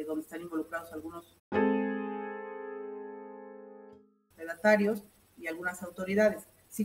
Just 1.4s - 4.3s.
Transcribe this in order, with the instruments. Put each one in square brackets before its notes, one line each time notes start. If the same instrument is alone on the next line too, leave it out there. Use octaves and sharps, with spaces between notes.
[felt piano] G#3 C4 G#4 A4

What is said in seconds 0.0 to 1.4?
donde están involucrados algunos